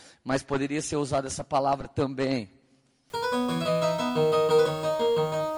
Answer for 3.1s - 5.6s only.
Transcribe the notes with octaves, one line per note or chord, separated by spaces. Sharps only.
A#4
B4
B3 C#5
E3 C#5
E5
E3 D#5
D#4 E5
B3 E5
D#3
D#3 D#5
D#3 A#4
B4
D#3 C#5
D#4
A#3
D#3
D#4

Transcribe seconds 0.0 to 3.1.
Mas poderia ser usada essa palavra também.